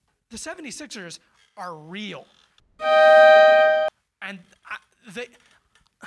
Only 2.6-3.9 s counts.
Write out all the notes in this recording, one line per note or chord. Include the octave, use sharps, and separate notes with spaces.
D#5 G5